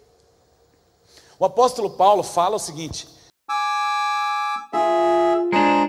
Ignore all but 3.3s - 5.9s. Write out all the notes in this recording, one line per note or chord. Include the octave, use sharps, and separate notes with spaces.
G#5 D6 E6
F4 G#4 E5
G#3 D4 G#4 C5 A#5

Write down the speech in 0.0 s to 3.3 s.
O apóstolo Paulo fala o seguinte: